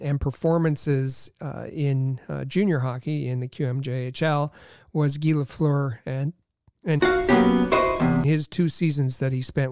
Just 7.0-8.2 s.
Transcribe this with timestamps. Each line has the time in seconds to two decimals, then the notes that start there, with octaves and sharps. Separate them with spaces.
7.02 F#4 F5
7.29 F#3 G#3 A#3 B3 C#4 G4
7.72 E4 F#4 B4 C5 D#5
8.00 E2 C3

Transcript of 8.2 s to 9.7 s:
his two seasons that he spent